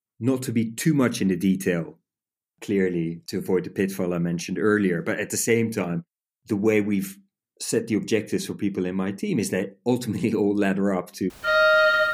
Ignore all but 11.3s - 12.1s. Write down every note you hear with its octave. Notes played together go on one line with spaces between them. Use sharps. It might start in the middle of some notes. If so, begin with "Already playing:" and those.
D#5 F6